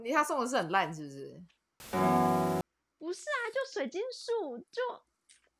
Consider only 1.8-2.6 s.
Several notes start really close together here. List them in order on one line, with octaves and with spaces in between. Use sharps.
F#2 E3 B3